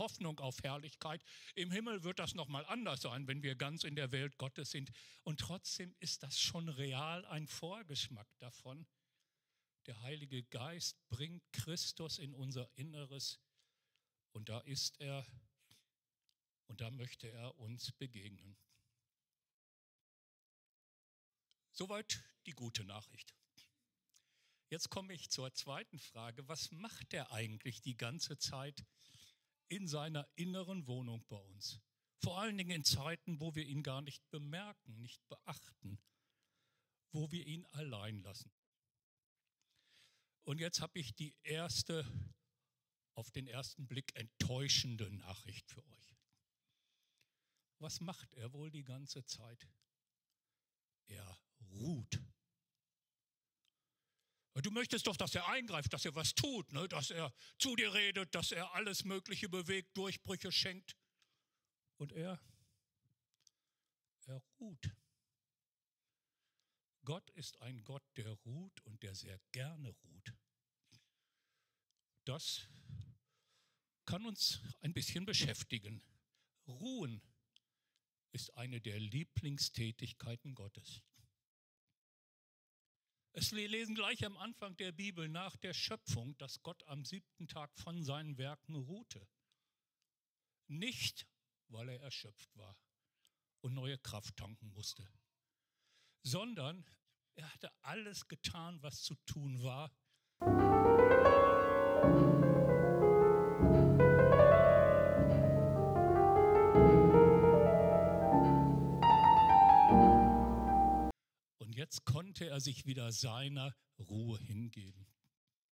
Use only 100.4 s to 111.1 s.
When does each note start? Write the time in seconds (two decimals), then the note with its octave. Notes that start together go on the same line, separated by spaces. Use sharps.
100.41 F4
100.46 G2 E3 A3 C4 D#4 F#4
100.59 G4
100.72 A4
100.85 A#4
100.99 B4
101.11 C5
101.25 C#5
101.96 D5
102.03 E2 C#3 F3 A3 D4 C#5
102.42 C5
102.56 C5
102.69 B4
102.82 F4
103.02 G#4
103.21 A4
103.60 G#1 F#2 C#3 F3 G#3
104.00 B4
104.19 C5
104.32 C#5
104.39 D5
104.51 E5
104.65 D#5
105.17 G#1 F#2 C#3 E3 A3 D#5
105.31 D#5
105.43 D#5
105.56 A4
105.76 G4
105.96 F4
106.08 F#4
106.16 G4
106.36 G#4
106.55 A4
106.74 F1 E2 C3 D#3 G#4
107.10 A4
107.14 A#4
107.23 A4
107.43 A#4
107.54 D5
107.66 E5
107.73 D#5
107.92 E5
108.12 E5
108.21 G5
108.31 C#2 C#3 F3 A3 C#4 A5
109.02 A#5
109.10 A5
109.24 A#5
109.37 A5
109.49 G5
109.69 G#5
109.89 B1 A#2 G3 A#3 G5
110.67 G5